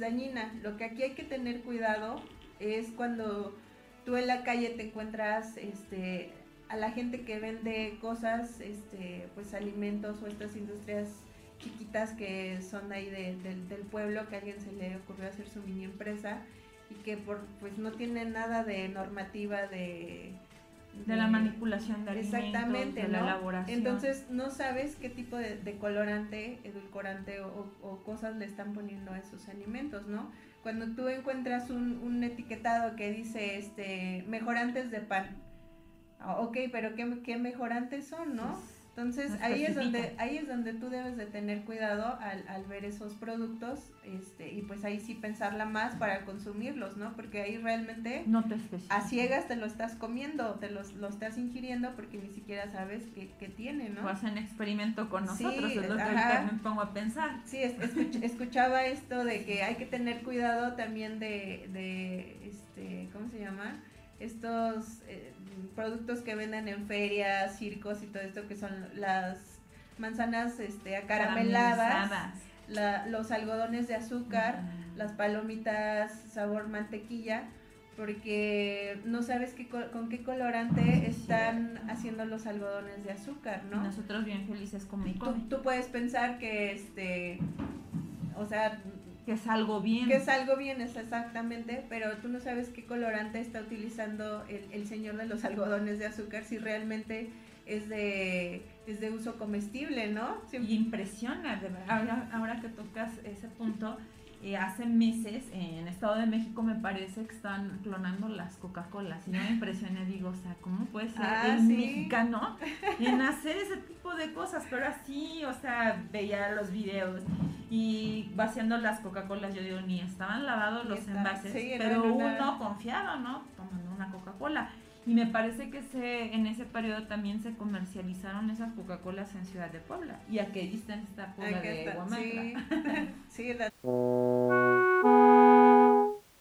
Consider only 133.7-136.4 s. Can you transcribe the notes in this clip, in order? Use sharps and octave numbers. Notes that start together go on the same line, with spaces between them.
B2
F#4
B3 G#4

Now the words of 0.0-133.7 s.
dañina. Lo que aquí hay que tener cuidado es cuando tú en la calle te encuentras este, a la gente que vende cosas, este, pues alimentos o estas industrias chiquitas que son ahí del pueblo, que a alguien se le ocurrió hacer su mini empresa y que por, pues no tienen nada de normativa de de, la manipulación de alimentos, exactamente, de la elaboración. Entonces no sabes qué tipo de, colorante, edulcorante o, cosas le están poniendo a esos alimentos, ¿no? Cuando tú encuentras un, un etiquetado que dice este mejorantes de pan, ah, ok, pero ¿qué, qué mejorantes son, no? Entonces ahí es donde ahí es donde tú debes de tener cuidado al, al, ver esos productos este y pues ahí sí pensarla más para consumirlos, ¿no? Porque ahí realmente no te a ciegas te lo estás comiendo, te los, lo estás ingiriendo porque ni siquiera sabes qué, qué tiene, ¿no? O hacen experimento con nosotros, es lo que ahorita me pongo a pensar. Sí, escuchaba esto de que hay que tener cuidado también de, de este, ¿cómo se llama? Estos eh, productos que venden en ferias, circos y todo esto, que son las manzanas este, acarameladas, los algodones de azúcar, las palomitas sabor mantequilla, porque no sabes qué, con qué colorante están haciendo los algodones de azúcar, ¿no? nosotros bien felices con mi tú, tú puedes pensar que, este, o sea, que es algo bien. Que es algo bien, es exactamente, pero tú no sabes qué colorante está utilizando el, el señor de los algodones de azúcar, si realmente es de, es de uso comestible, ¿no? Y impresiona, de verdad. Ahora, ahora que tocas ese punto, eh, hace meses en Estado de México me parece que están clonando las Coca-Colas. Y yo me impresioné, digo, o sea, ¿cómo puede ser ah, el mexicano en hacer ese tipo de cosas? Pero así, o sea, veía los videos y vaciando las Coca-Colas, yo digo, ni estaban lavados los envases, pero uno confiado, ¿no? Tomando una Coca-Cola. Y me parece que se, en ese periodo también se comercializaron esas Coca-Colas en Ciudad de Puebla. ¿Y a qué distancia está Puebla de Guamantla? Sí,